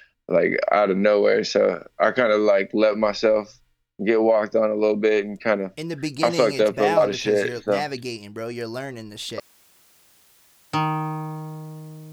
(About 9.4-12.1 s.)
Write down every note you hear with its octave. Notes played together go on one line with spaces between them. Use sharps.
D#3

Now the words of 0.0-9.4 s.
like out of nowhere. So I kinda like let myself get walked on a little bit and kind of in the beginning fucked it's up a lot bound of because shit, you're so- navigating bro you're learning the shit